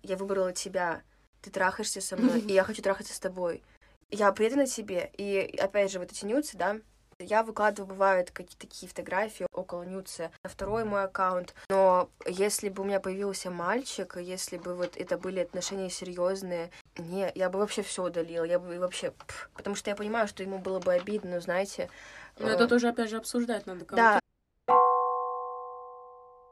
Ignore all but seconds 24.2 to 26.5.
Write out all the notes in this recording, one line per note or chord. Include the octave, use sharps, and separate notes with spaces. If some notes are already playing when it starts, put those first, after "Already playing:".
B4 F#5 G5 A5 C6 C#6